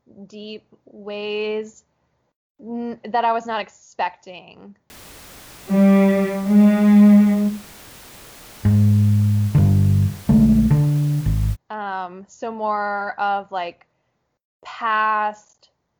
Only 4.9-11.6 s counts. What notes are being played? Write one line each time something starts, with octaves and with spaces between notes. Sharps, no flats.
G3
G#3
G#2
G2 D3
A#1 D3 G#3 A3
D3
G#1